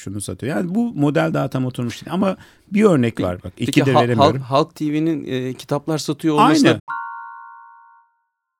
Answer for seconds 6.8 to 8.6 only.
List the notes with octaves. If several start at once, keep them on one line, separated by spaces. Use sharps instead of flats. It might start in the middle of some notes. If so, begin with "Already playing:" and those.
A#5 C6 C#6 F6 F#6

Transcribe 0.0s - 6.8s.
Şunu satıyor. Yani bu model daha tam oturmuş değil. Ama bir örnek var bak. İki Peki de veremiyorum. Halk, Halk TV'nin e, kitaplar satıyor olması Aynı.